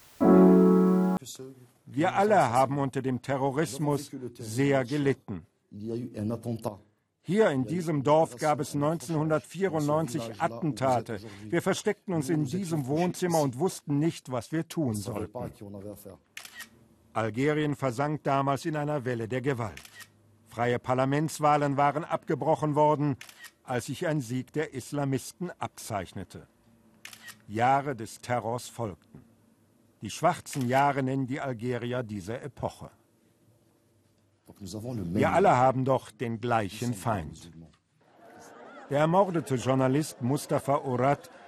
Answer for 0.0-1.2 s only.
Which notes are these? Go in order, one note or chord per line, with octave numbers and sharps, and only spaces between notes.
F#3 A3 C#4 E4